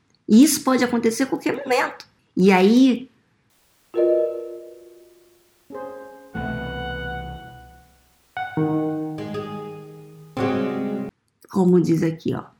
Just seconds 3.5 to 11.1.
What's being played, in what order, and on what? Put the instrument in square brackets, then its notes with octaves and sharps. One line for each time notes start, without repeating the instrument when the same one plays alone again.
[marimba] F4 F#4 A#4 B4 D5 D#5
[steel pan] C#4 G#4 C5
[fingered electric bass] C2 B2 E3 [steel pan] A3 [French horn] B3 [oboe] F#5
[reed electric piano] F#5
D#3
[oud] G#3
G#4
[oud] C#3 G3 G#3 [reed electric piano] C4 F#4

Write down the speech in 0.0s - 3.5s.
Isso pode acontecer a qualquer momento. E aí,